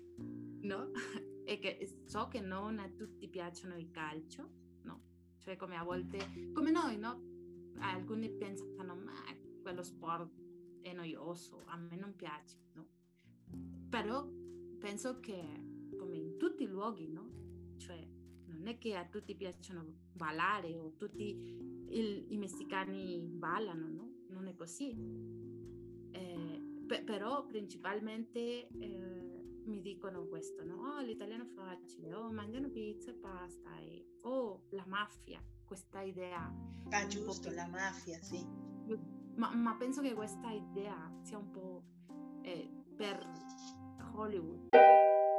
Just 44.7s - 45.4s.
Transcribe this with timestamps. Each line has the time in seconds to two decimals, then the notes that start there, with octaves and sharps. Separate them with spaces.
44.73 G4 B4 D#5 G5